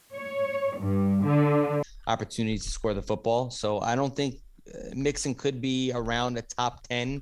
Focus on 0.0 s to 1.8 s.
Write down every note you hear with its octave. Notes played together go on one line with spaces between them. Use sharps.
C#5
G2
D3